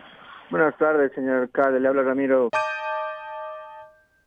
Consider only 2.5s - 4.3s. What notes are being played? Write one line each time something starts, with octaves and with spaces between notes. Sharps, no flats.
D#5 A5 D6 G6 D#7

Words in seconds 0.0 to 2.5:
Buenas tardes, señor alcalde. Le habla Ramiro